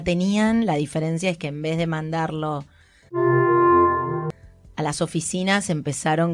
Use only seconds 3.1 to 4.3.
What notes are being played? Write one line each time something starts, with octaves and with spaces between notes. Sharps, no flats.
C3 F4
D#3
F2
F2
C3
D#3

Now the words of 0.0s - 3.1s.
tenían, la diferencia es que en vez de mandarlo